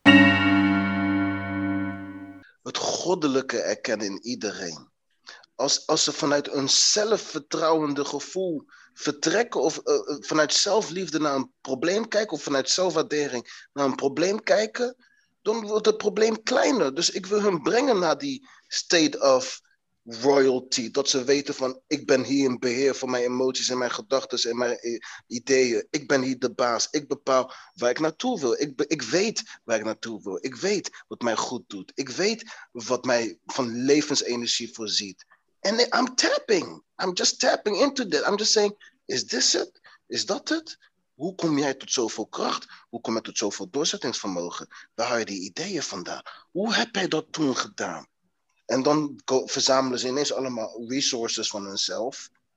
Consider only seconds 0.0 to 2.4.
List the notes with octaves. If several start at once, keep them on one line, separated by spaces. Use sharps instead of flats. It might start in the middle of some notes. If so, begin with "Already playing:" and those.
G2 C#4 A#6 E7 F7